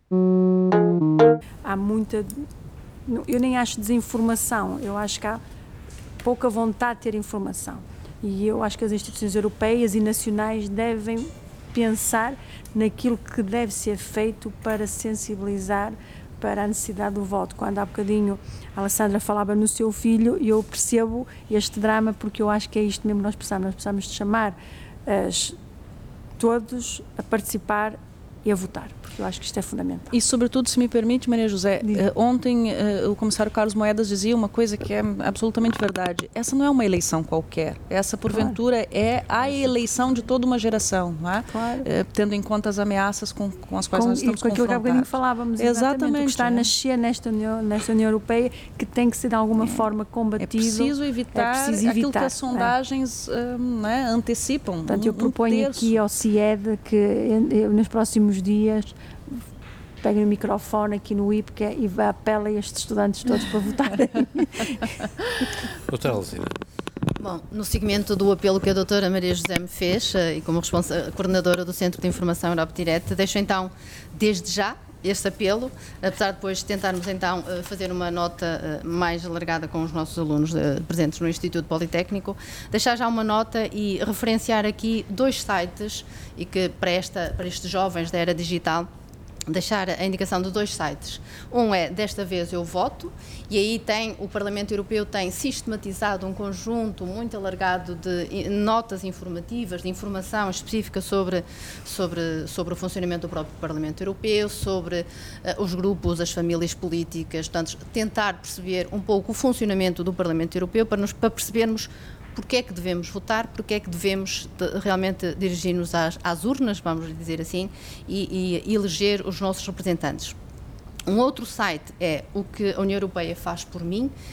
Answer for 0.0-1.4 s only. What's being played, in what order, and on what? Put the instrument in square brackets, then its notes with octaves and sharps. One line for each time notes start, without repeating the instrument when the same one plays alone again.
[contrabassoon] F#3
[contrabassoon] F3 [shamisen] G#3
[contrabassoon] D#3
[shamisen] A#3